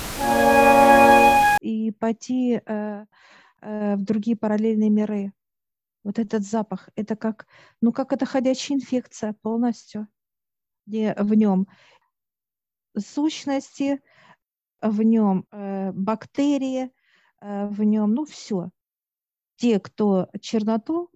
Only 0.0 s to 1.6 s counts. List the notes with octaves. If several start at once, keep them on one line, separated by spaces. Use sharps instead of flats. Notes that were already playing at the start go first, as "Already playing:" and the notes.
A#2 A#3 C#4 G#5